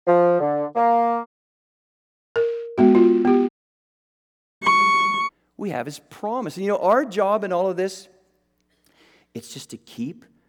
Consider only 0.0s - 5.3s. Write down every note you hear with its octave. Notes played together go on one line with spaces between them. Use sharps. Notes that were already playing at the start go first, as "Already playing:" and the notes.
F3
D3
A#3
A#4
G#3 B3 F#4
F4
B3 G4
C#6